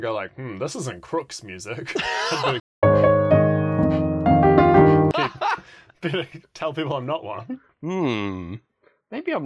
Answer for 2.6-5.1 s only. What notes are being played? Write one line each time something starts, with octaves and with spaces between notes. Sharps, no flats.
G#2 D#3 C#5
C5
C#5
G#2 D#3 D#5
F2 D#3
F2 D#3 F5
G4
F4
G2 D#3 G4